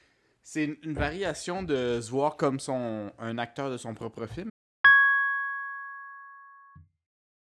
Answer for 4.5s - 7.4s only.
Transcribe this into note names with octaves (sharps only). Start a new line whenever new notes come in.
C#6 G#6